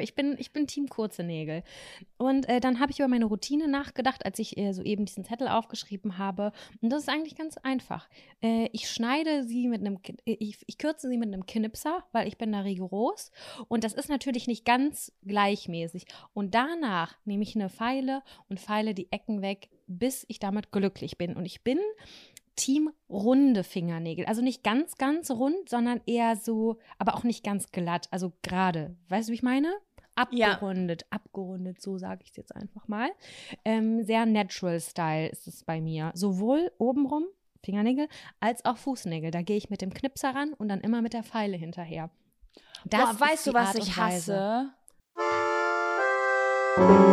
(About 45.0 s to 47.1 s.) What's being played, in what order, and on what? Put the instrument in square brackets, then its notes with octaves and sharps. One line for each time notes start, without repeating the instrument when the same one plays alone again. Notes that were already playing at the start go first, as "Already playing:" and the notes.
[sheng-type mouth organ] F4 A4 D5 F5
G4 C5 E5
[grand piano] F#3 [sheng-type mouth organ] C#4 E4 A4
[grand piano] G3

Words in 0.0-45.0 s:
ich bin, ich bin Team kurze Nägel. Und äh, dann habe ich über meine Routine nachgedacht, als ich äh, so eben diesen Zettel aufgeschrieben habe. Und das ist eigentlich ganz einfach. Äh, ich schneide sie mit einem, ich, ich kürze sie mit einem Knipser, weil ich bin da rigoros. Und das ist natürlich nicht ganz gleichmäßig. Und danach nehme ich eine Feile und feile die Ecken weg, bis ich damit glücklich bin. Und ich bin Team runde Fingernägel. Also nicht ganz, ganz rund, sondern eher so, aber auch nicht ganz glatt, also gerade. Weißt du, wie ich meine? Abgerundet, ja. abgerundet, so sage ich es jetzt einfach mal. Ähm, sehr natural Style ist es bei mir. Sowohl obenrum, Fingernägel, als auch Fußnägel. Da gehe ich mit dem Knipser ran und dann immer mit der Feile hinterher. Das Boah, weißt du, was ich hasse?